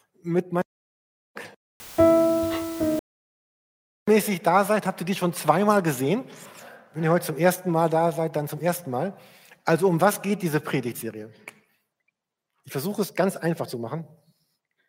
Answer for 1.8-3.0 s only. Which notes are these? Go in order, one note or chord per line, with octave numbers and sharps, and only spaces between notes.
E4
D#4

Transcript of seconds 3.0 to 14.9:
regelmäßig da seid, habt ihr die schon zweimal gesehen. Wenn ihr heute zum ersten Mal da seid, dann zum ersten Mal. Also um was geht diese Predigtserie? Ich versuche es ganz einfach zu machen.